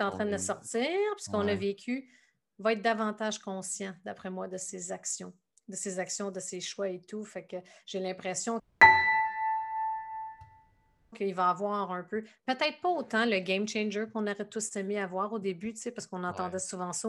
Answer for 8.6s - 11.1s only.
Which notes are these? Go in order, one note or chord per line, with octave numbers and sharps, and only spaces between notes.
A5 B6